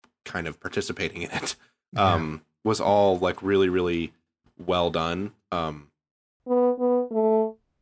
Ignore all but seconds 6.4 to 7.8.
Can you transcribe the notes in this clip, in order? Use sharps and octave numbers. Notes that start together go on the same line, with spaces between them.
B3
B3
A3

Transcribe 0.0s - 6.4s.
kind of participating in it. Um was all like really really well done um